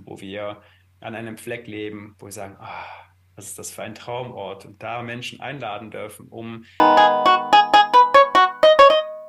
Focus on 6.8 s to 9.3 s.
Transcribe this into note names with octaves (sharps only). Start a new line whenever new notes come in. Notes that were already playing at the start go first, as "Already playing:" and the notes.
Already playing: D#3 G#3 B3 D#4
G#4
F#4
G#4
G#4
B4
C#5
F#4
D#5
C#5
D#5